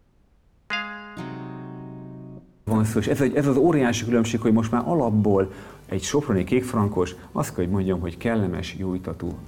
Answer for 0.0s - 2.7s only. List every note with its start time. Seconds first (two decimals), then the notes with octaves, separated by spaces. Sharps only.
0.70 G#3 G#4 F5
1.17 C3 F#3 D#4